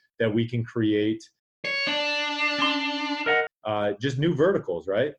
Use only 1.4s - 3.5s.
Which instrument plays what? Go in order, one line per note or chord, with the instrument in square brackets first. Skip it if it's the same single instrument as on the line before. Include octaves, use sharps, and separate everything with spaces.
[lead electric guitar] C#5
D4
[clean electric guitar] C#4 C6
A#4 D#5 F#5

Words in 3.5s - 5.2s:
uh, just new verticals, right?